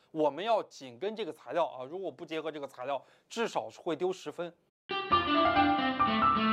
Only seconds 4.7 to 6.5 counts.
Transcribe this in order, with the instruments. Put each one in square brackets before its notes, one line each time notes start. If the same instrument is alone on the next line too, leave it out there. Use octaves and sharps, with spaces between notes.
[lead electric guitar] G4
[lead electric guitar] F4 [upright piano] D6
[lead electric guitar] D4
E4
[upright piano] F5
[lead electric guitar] D4 [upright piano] G5
[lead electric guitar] C4
[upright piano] D6
[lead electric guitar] A3
[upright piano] E6
[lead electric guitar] A3